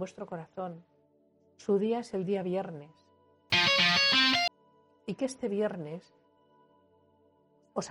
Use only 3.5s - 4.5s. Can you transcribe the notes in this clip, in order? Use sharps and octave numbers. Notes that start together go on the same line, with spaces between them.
F3
C#5
F3
C#5
C4
F5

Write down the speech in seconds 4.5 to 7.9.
Y que este viernes os